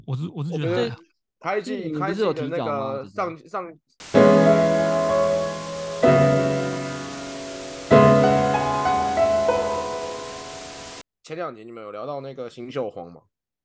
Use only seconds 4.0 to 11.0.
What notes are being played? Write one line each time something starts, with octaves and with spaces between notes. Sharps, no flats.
E3 G#3 B3 C#4
E4
C#5
C#3 F#3 B3 E5
C#3 G#3 B3 E5
F#5
G#5
F#5
E5
B4